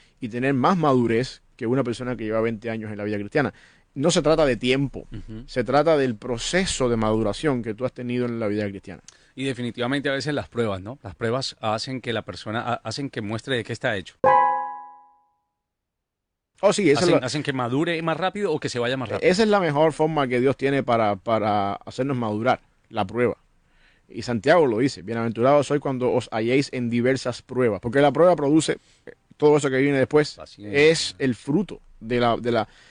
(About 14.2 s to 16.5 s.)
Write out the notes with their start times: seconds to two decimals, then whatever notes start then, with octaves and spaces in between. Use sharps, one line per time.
14.24 C5 G#5 B5